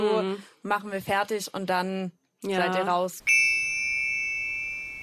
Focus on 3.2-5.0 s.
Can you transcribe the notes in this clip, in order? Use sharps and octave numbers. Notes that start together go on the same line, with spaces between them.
C#7 D7 E7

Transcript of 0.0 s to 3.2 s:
mhm. machen wir fertig und dann ja, seid ihr raus.